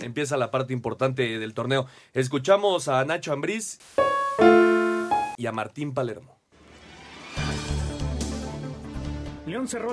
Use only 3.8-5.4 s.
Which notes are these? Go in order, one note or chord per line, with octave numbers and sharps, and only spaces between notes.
C#5
A3 F4
G#5